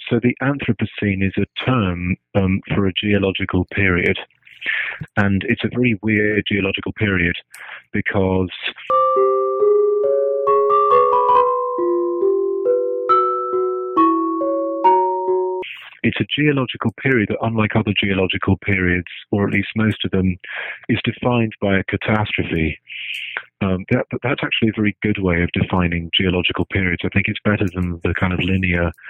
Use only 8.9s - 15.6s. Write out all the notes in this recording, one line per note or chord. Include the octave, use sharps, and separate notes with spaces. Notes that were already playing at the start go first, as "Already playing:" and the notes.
Already playing: C5 D6
G4
G#4
C#5
G#4 C#6
D6
B4 C#6
B5
B5
B4 C6
F4
G4
B4
F#4 E6
F#4
E4 C#6
C#5
F#4 A#5
F#4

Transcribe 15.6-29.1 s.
it's a geological period that, unlike other geological periods, or at least most of them, is defined by a catastrophe. Um, that, that's actually a very good way of defining geological periods. I think it's better than the kind of linear